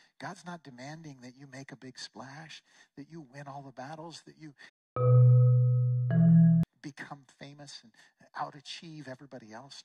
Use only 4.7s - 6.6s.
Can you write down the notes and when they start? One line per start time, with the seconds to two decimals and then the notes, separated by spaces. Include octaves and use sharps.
4.96 B2
6.11 E3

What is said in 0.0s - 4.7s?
God's not demanding that you make a big splash, that you win all the battles, that you